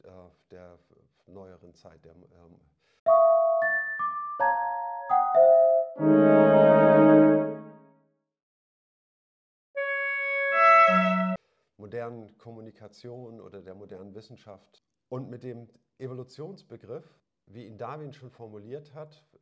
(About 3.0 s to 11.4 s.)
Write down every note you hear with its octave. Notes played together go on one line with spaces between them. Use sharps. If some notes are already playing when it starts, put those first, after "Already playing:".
E5 F5 C#6 D#6
A6
D6
C#5 F5 A5 A#5 G#6
F#5 G5 D#6
C5 E5
D#3 G#3 A3 C#4 D#4
C#5
E5
F#3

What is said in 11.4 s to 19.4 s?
modernen Kommunikation oder der modernen Wissenschaft. Und mit dem Evolutionsbegriff, wie ihn Darwin schon formuliert hat,